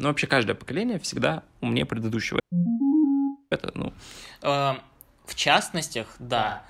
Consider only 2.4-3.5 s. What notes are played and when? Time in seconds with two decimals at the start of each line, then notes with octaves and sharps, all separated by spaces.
2.52 F3
2.66 A#3
2.80 C#4
2.92 D#4
3.03 C#4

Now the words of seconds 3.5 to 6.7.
Это, ну, Э, В частностях, да.